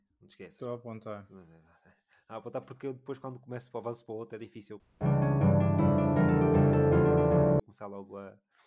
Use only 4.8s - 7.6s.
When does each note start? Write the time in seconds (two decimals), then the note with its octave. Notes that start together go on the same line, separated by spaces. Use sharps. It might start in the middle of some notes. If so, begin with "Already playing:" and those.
5.01 C#2 C#3 E3 G3 D4
5.22 C#4
5.41 G2 E3 G3 D4
5.60 D4
5.78 F2 C#3 G3 E4
5.98 D4
6.16 E2 E3 G3 A#4
6.29 A4
6.41 G4
6.54 F2 C#3 G3 A4
6.73 A4
6.91 E2 E3 G3 F4
7.05 D4
7.17 D4
7.30 D2 C#3 F3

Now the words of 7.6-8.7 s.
começar logo a,